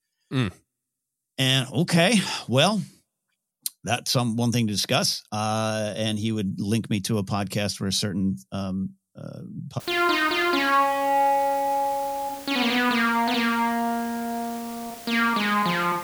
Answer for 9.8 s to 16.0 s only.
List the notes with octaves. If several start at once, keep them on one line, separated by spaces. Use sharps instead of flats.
F4
D#4
F4
C#4
C#4
B3
A#3
B3
A#3
B3
A#3
A#3
G#3
F3